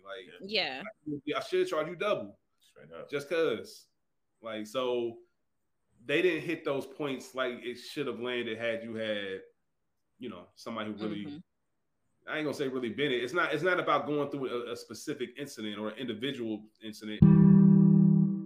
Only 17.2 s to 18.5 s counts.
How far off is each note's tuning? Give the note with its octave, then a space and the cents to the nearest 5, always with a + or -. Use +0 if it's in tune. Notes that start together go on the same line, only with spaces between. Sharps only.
E3 -40 G3 +0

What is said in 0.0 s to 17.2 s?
Like yeah, I should charge you double Straight up. just cause. Like so, they didn't hit those points like it should have landed had you had, you know, somebody who really. Mhm. I ain't gonna say really been it. It's not. It's not about going through a, a specific incident or an individual incident.